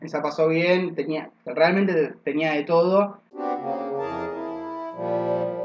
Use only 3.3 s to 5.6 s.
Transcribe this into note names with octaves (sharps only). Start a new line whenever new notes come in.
B3 C4 D4 F#4 G4
C#3 A#3
F2 E3 G#4 A#4 A5
E4
A#2 F3 G3